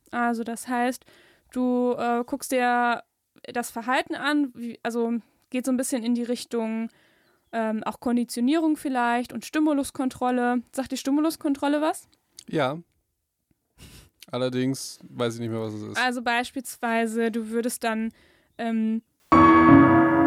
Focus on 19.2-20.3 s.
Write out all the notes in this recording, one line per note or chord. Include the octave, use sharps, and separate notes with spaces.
E2 C#6
C#3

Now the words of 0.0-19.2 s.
Also das heißt, du äh, guckst dir das Verhalten an, wie, also geht so ein bisschen in die Richtung ähm, auch Konditionierung vielleicht und Stimuluskontrolle. Sagt die Stimuluskontrolle was? Ja. Allerdings weiß ich nicht mehr, was es ist. Also beispielsweise, du würdest dann ähm,